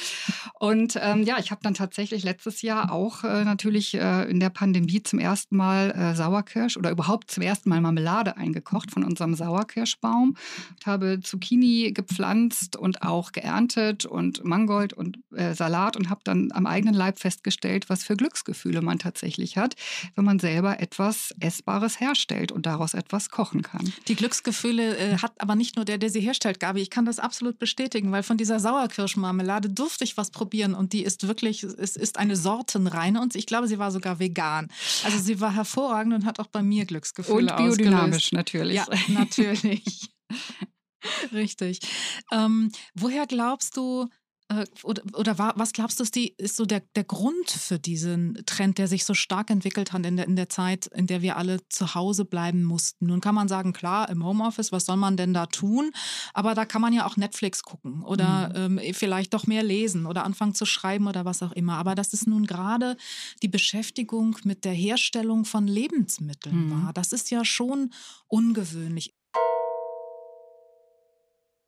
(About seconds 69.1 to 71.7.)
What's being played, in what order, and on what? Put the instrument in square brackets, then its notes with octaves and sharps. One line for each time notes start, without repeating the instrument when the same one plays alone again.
[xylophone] A#4 B4 E5 F#5 A#5 C6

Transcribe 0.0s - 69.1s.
und ähm, ja, ich habe dann tatsächlich letztes Jahr auch äh, natürlich äh, in der Pandemie zum ersten Mal Mal äh, Sauerkirsch oder überhaupt zum ersten Mal Marmelade eingekocht von unserem Sauerkirschbaum. Ich habe Zucchini gepflanzt und auch geerntet und Mangold und äh, Salat und habe dann am eigenen Leib festgestellt, was für Glücksgefühle man tatsächlich hat, wenn man selber etwas Essbares herstellt und daraus etwas kochen kann. Die Glücksgefühle äh, hat aber nicht nur der, der sie herstellt, Gabi. Ich kann das absolut bestätigen, weil von dieser Sauerkirschmarmelade durfte ich was probieren und die ist wirklich, es ist eine Sortenreine und ich glaube, sie war sogar vegan. Also sie war hervorragend hervorragend und hat auch bei mir Glücksgefühle Und biodynamisch ausgelöst. natürlich. Ja, natürlich. Richtig. Ähm, woher glaubst du, oder, oder war, was glaubst du, ist, die, ist so der, der Grund für diesen Trend, der sich so stark entwickelt hat in der, in der Zeit, in der wir alle zu Hause bleiben mussten? Nun kann man sagen, klar, im Homeoffice, was soll man denn da tun? Aber da kann man ja auch Netflix gucken oder mhm. ähm, vielleicht doch mehr lesen oder anfangen zu schreiben oder was auch immer. Aber das ist nun gerade die Beschäftigung mit der Herstellung von Lebensmitteln mhm. war. Das ist ja schon ungewöhnlich.